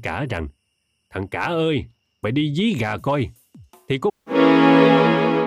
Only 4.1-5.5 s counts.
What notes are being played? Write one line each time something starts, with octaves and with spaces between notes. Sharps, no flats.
E3 A#3 C#4 G#4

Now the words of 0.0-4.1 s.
cả rằng Thằng cả ơi, mày đi dí gà coi. Thì có